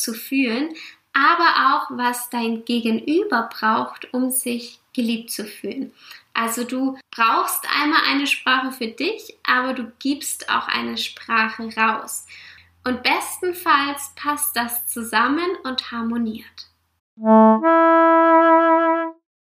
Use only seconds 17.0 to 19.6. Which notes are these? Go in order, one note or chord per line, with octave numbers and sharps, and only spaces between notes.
A3
E4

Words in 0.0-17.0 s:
zu fühlen, aber auch was dein Gegenüber braucht, um sich geliebt zu fühlen. Also du brauchst einmal eine Sprache für dich, aber du gibst auch eine Sprache raus. Und bestenfalls passt das zusammen und harmoniert.